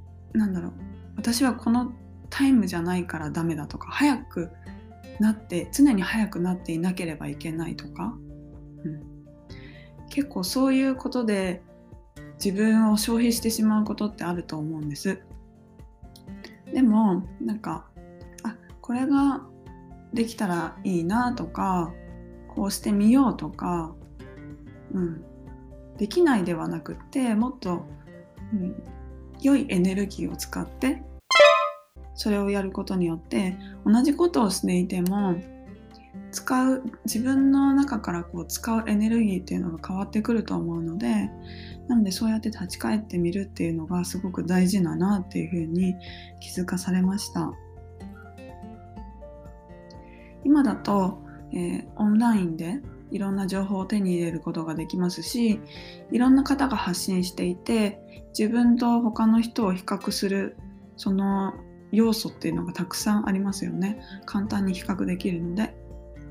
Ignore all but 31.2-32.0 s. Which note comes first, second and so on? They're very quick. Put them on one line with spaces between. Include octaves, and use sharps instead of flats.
C6 E5 D5 D#6